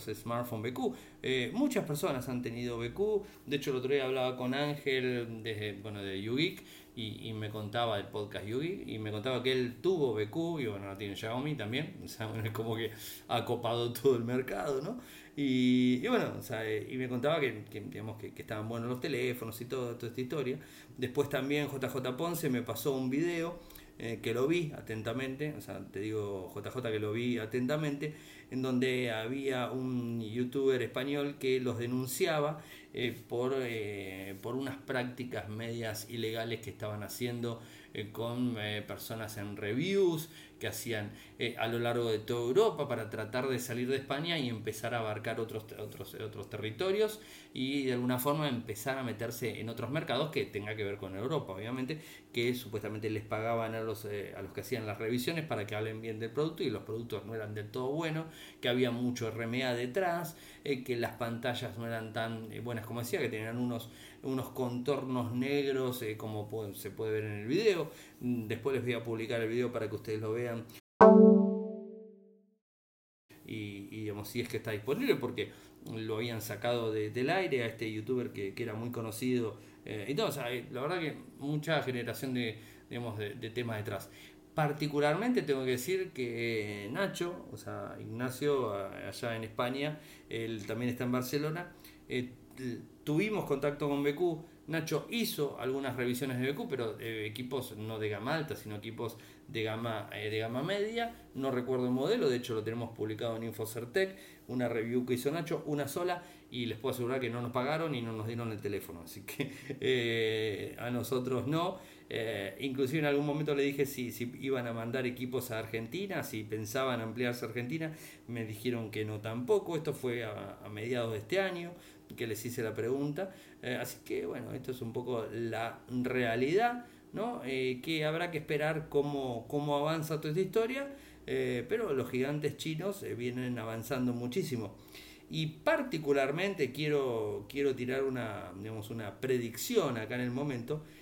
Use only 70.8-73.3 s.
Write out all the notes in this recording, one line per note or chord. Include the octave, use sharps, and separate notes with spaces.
G3 A3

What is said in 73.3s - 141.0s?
y, digamos, si es que está disponible, porque lo habían sacado del aire a este youtuber que, era muy conocido. y todo, la verdad que mucha generación de, digamos, de, temas detrás. Particularmente tengo que decir que Nacho, o sea, Ignacio, allá en España, él también está en Barcelona, eh, tuvimos contacto con BQ Nacho hizo algunas revisiones de BQ, pero equipos no de gama alta, sino equipos de gama, eh, de gama media. No recuerdo el modelo, de hecho lo tenemos publicado en Infocertec, una review que hizo Nacho, una sola, y les puedo asegurar que no nos pagaron y no nos dieron el teléfono, así que eh, a nosotros no. Eh, inclusive en algún momento le dije si, si iban a mandar equipos a Argentina, si pensaban ampliarse a Argentina, me dijeron que no tampoco, esto fue a mediados de este año que les hice la pregunta, así que bueno, esto es un poco la realidad, ¿no? Eh, que habrá que esperar cómo, cómo avanza toda esta historia, eh, pero los gigantes chinos eh, vienen avanzando muchísimo. Y particularmente quiero, quiero tirar una, digamos, una predicción acá en el momento,